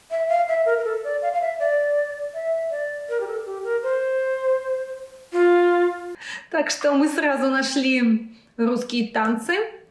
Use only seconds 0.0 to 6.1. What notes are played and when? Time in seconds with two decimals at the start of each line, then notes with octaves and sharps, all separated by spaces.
0.11 E5
0.29 F5
0.48 E5
0.66 A#4
0.78 A#4
0.85 A4
1.04 D5
1.22 F5
1.33 F5
1.41 E5
1.59 D5
2.34 E5
2.71 D5
3.09 A#4
3.20 G4
3.27 A4
3.45 G4
3.64 A#4
3.83 C5
5.33 F4